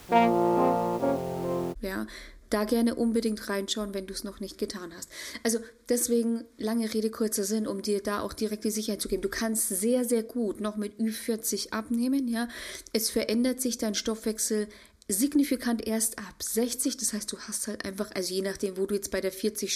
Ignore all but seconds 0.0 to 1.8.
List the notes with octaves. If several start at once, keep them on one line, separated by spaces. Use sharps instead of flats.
A#2 F3 A#3
G#3 C4
F2 C3 F3 A#3 C#4
C4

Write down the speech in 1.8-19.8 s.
Ja, da gerne unbedingt reinschauen, wenn du es noch nicht getan hast. Also deswegen lange Rede, kurzer Sinn, um dir da auch direkt die Sicherheit zu geben. Du kannst sehr, sehr gut noch mit Ü40 abnehmen, ja. Es verändert sich dein Stoffwechsel signifikant erst ab 60. Das heißt, du hast halt einfach, also je nachdem, wo du jetzt bei der 40